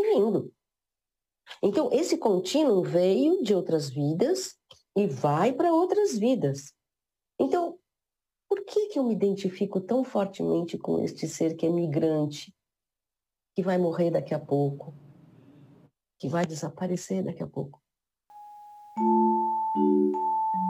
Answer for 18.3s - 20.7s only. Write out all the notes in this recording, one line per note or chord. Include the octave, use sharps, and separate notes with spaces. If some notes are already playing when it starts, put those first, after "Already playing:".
Already playing: G#5
A3 F4 A5
G#3 D4 F#4
A5
F#3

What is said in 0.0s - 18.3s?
vindo. Então, esse contínuo veio de outras vidas e vai para outras vidas. Então, por que, que eu me identifico tão fortemente com este ser que é migrante, que vai morrer daqui a pouco, que vai desaparecer daqui a pouco?